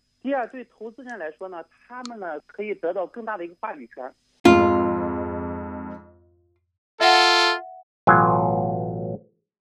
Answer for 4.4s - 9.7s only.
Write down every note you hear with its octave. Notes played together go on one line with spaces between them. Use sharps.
F2 G#2 F4
F4 A4 E5 F#5
A1 B2 F#3 F4 G#5